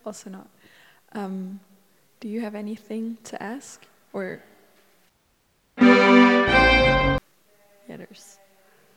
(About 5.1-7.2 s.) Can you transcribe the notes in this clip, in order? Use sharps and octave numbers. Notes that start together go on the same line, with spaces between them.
G3 B3 D5
A1 C5 G5
F#1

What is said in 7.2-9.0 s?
yeah, there's.